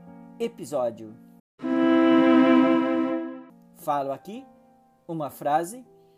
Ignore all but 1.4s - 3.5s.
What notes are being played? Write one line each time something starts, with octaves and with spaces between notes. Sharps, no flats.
C4 E4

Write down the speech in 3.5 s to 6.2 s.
falo aqui uma frase